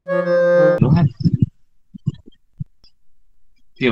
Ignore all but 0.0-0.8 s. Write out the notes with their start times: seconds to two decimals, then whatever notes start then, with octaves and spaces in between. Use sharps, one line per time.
0.08 F3 C#5
0.24 F3 C5
0.40 F3
0.56 D#3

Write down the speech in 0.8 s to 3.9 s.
Tuhan. Dia